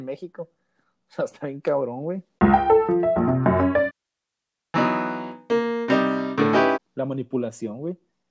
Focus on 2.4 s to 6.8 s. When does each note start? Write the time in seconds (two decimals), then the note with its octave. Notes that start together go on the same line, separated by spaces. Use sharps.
2.41 C#2
2.54 G5
2.70 A4
2.88 F3
3.03 E5
3.16 A#1
3.27 C3
3.46 F#2
3.60 C#4
3.75 D5
4.74 E3 F#3 B3 D#4
5.50 A#3
5.88 C3 G3 D#4
6.38 A2 D3
6.53 C#4 D#4 E4 G4 B4